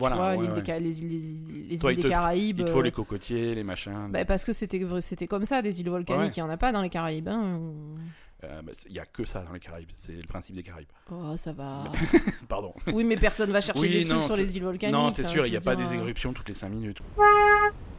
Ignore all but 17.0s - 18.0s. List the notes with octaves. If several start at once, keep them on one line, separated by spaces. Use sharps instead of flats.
G#4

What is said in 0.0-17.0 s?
Voilà, tu vois, ouais, ouais. Les îles, les, les Toi, îles il des Caraïbes. Il te faut euh, les cocotiers, les machins. bah, parce que c'était comme ça, des îles volcaniques. Ouais. Il y en a pas dans les Caraïbes. Hein. Euh, Il y a que ça dans les Caraïbes. C'est le principe des Caraïbes. Oh, ça va. Pardon. oui, mais personne va chercher Oui, des trucs non, sur les îles volcaniques. non, c'est hein, sûr, il n'y a pas des euh, éruptions toutes les 5 minutes,